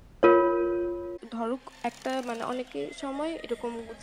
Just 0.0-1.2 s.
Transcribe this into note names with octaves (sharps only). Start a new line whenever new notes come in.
F4 A#4 C#5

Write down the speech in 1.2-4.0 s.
ধরো একটা মানে অনেকে সময় এরকম